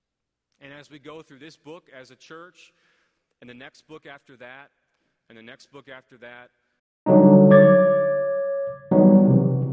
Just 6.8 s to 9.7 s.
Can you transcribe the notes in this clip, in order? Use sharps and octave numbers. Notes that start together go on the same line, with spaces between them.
D3 F#3 G3 D#4
C#5 D6 G#6 A6
E3 F#3 G3 B3 D#4
C3 E3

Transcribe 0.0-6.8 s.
And as we go through this book as a church, and the next book after that, and the next book after that,